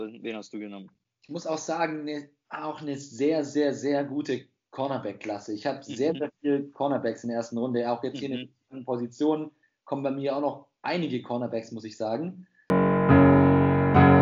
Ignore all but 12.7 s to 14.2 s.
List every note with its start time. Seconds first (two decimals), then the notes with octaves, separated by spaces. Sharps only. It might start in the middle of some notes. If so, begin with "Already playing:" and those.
Already playing: F#1 F#2 C#3
13.09 F#1 F#2 C#3
13.94 F#1 F#2 C#3 F#5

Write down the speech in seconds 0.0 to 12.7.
Wen hast du genommen? Ich muss auch sagen, ne, auch eine sehr, sehr, sehr gute Cornerback-Klasse. Ich habe sehr, mhm. sehr viele Cornerbacks in der ersten Runde. Auch jetzt hier in den mhm. Positionen kommen bei mir auch noch einige Cornerbacks, muss ich sagen.